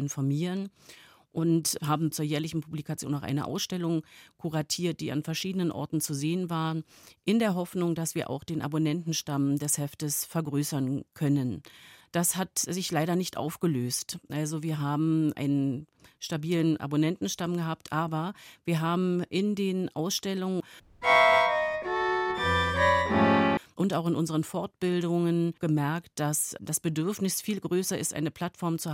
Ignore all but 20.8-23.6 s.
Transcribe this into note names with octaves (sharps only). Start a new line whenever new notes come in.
B4 E5 F5 G5 A#5 C#6
D#5
F#4 A4
F2 B4 D6 G6 A6
C#5 D5 B5 A#6
G#2 F3 A3 C#4 G4